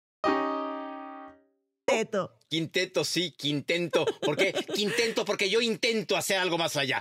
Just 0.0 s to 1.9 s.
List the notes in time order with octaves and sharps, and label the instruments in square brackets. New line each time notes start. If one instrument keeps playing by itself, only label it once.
[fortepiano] C#4 D#4 G4 D#5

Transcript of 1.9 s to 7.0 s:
Quinteto. Quinteto, sí, quintento. ¿Por qué? Quintento, porque yo intento hacer algo más allá.